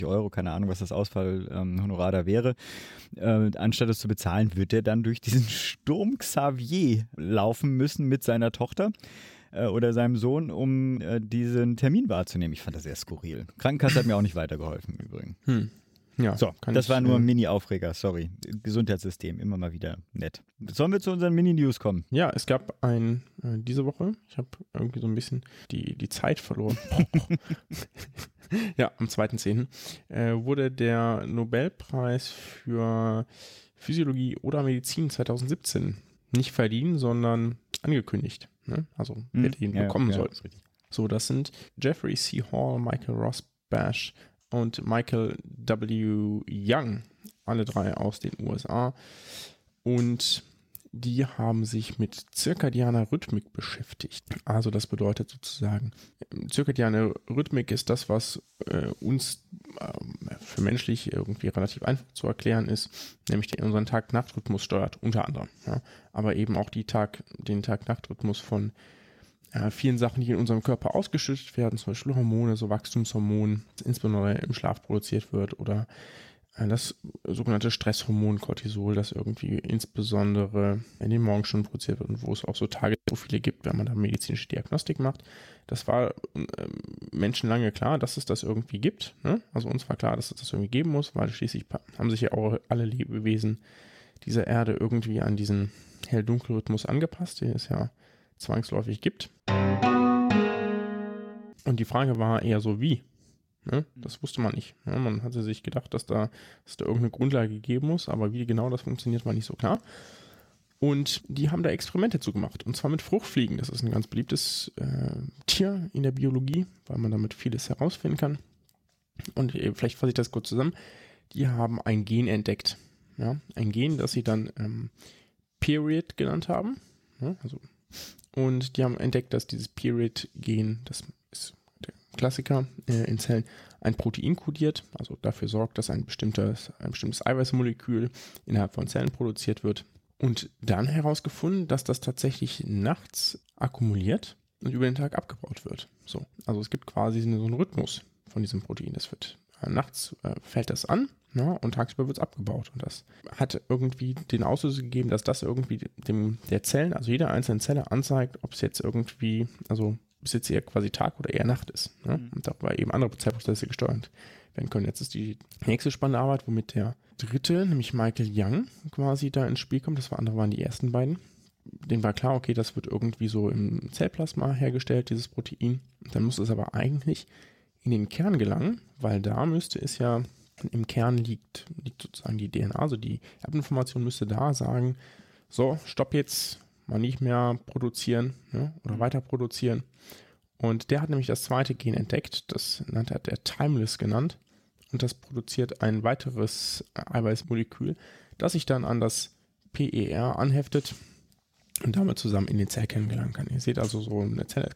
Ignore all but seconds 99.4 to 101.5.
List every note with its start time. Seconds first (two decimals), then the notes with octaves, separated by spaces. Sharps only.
99.48 G2 C3
99.82 B3 F#4
100.30 G#3 A#3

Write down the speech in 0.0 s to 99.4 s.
Euro, keine Ahnung, was das Ausfallhonorar da wäre, äh, anstatt es zu bezahlen, wird er dann durch diesen Sturm Xavier laufen müssen mit seiner Tochter äh, oder seinem Sohn, um äh, diesen Termin wahrzunehmen. Ich fand das sehr skurril. Krankenkasse hat mir auch nicht weitergeholfen im Übrigen. Hm. Ja, So, das ich, war nur äh, ein Mini-Aufreger, sorry. Gesundheitssystem, immer mal wieder nett. Sollen wir zu unseren Mini-News kommen? Ja, es gab ein, äh, diese Woche, ich habe irgendwie so ein bisschen die, die Zeit verloren. ja, am 2.10. Äh, wurde der Nobelpreis für Physiologie oder Medizin 2017 nicht verliehen, sondern angekündigt. Ne? Also, wer den Ja, bekommen ja, soll. So, das sind Jeffrey C. Hall, Michael Rosbash und Michael W. Young, alle drei aus den USA. Und die haben sich mit zirkadianer Rhythmik beschäftigt. Also das bedeutet sozusagen, zirkadiane Rhythmik ist das, was äh, uns ähm, für menschlich irgendwie relativ einfach zu erklären ist, nämlich die unseren Tag-Nacht-Rhythmus steuert, unter anderem. Ja. Aber eben auch die Tag, den Tag-Nacht-Rhythmus von äh, vielen Sachen, die in unserem Körper ausgeschüttet werden, zum Beispiel Hormone, so Wachstumshormon, das insbesondere im Schlaf produziert wird oder äh, das sogenannte Stresshormon Cortisol, das irgendwie insbesondere in den Morgenstunden produziert wird und wo es auch so Tagesprofile gibt, wenn man da medizinische Diagnostik macht. Das war ähm, Menschen lange klar, dass es das irgendwie gibt. Ne? Also uns war klar, dass es das irgendwie geben muss, weil schließlich haben sich ja auch alle Lebewesen dieser Erde irgendwie an diesen Hell-Dunkel-Rhythmus angepasst, den es ja zwangsläufig gibt.